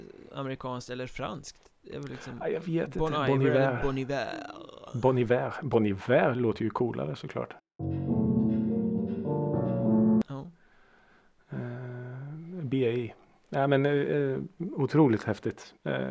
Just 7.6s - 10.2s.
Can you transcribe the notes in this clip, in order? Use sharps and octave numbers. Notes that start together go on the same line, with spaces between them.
F#1
E2 B2 F#3 A3
A2
F#3 A#3
G2
D3 F3 A#3 D4
B1
A2 F3 A3